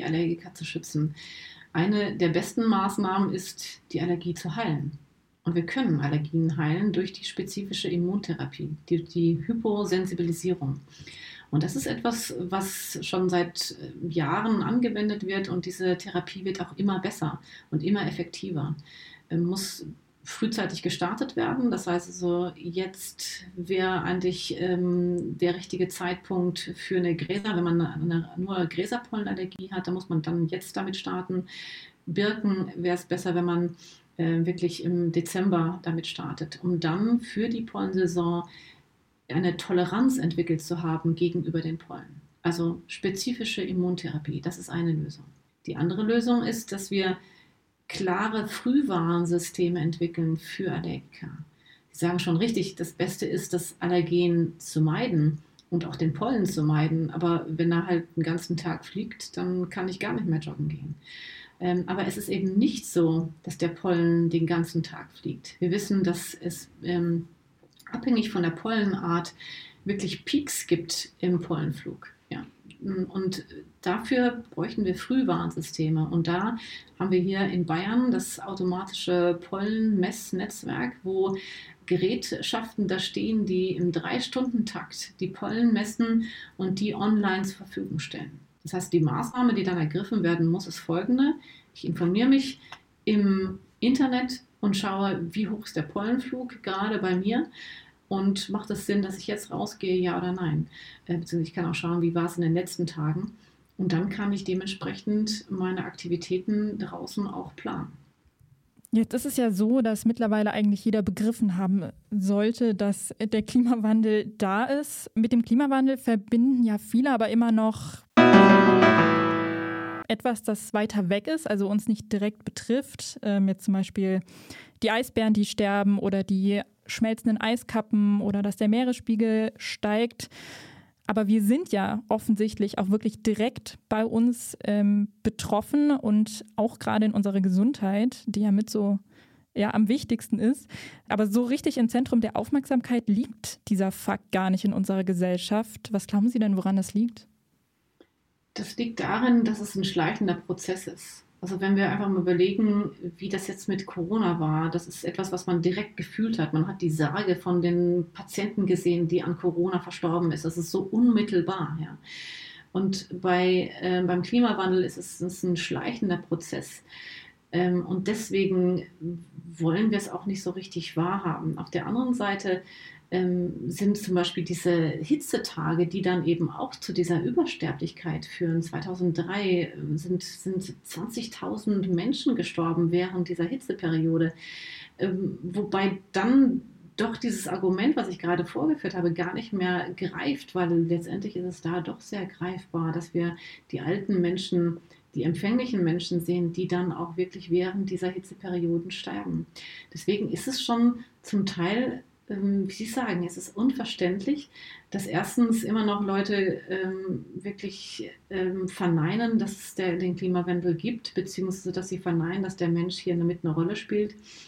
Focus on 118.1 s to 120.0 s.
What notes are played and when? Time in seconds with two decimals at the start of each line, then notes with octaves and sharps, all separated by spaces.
118.17 B2 E4
118.33 G3
118.49 G3
118.66 B2
118.82 A2 E4
118.98 E3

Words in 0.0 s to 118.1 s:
Allergiker zu schützen. Eine der besten Maßnahmen ist, die Allergie zu heilen. Und wir können Allergien heilen durch die spezifische Immuntherapie, die, die Hyposensibilisierung. Und das ist etwas, was schon seit äh, Jahren angewendet wird und diese Therapie wird auch immer besser und immer effektiver. Muss frühzeitig gestartet werden. Das heißt also, jetzt wäre eigentlich ähm, der richtige Zeitpunkt für eine Gräser, wenn man eine, nur Gräserpollenallergie hat, dann muss man dann jetzt damit starten. Birken wäre es besser, wenn man äh, wirklich im Dezember damit startet, um dann für die Pollensaison eine Toleranz entwickelt zu haben gegenüber den Pollen. Also spezifische Immuntherapie, das ist eine Lösung. Die andere Lösung ist, dass wir klare Frühwarnsysteme entwickeln für Allergiker. Sie sagen schon richtig, das Beste ist, das Allergen zu meiden und auch den Pollen zu meiden. Aber wenn er halt den ganzen Tag fliegt, dann kann ich gar nicht mehr joggen gehen. Ähm, aber es ist eben nicht so, dass der Pollen den ganzen Tag fliegt. Wir wissen, dass es ähm, abhängig von der Pollenart wirklich Peaks gibt im Pollenflug. Ja. Und dafür bräuchten wir Frühwarnsysteme. Und da haben wir hier in Bayern das automatische Pollenmessnetzwerk, wo Gerätschaften da stehen, die im Drei-Stunden-Takt die Pollen messen und die online zur Verfügung stellen. Das heißt, die Maßnahme, die dann ergriffen werden muss, ist folgende. Ich informiere mich im Internet und schaue, wie hoch ist der Pollenflug gerade bei mir und macht es Sinn, dass ich jetzt rausgehe, ja oder nein. Äh, beziehungsweise ich kann auch schauen, wie war es in den letzten Tagen. Und dann kann ich dementsprechend meine Aktivitäten draußen auch planen. Jetzt ist es ja so, dass mittlerweile eigentlich jeder begriffen haben sollte, dass der Klimawandel da ist. Mit dem Klimawandel verbinden ja viele aber immer noch